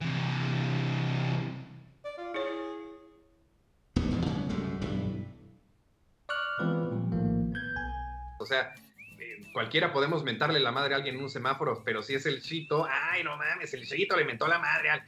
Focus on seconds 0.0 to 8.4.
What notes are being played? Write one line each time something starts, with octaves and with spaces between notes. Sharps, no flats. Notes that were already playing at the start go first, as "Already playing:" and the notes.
C3 E3
D5
F4
E4 G#4 C#5
D#1 A#1 D#2 B3
E2 G#2 B2 G#3
C#3 F#3 G#3 B3
C2 F#2 G#3 A3
B1 G2 E3
D5 C#6 D6 F6 F#6
E3 G#3 B3 C4 F4 B4
A#2 F3 G3
A#1 A2 D#3 F3 A3 A#3
B3 B4 G6 G#6
B1 G#5